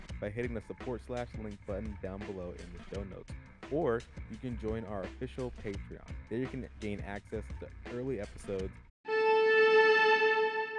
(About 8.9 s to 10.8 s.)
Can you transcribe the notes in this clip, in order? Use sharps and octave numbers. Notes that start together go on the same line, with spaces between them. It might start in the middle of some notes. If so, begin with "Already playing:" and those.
A4 A5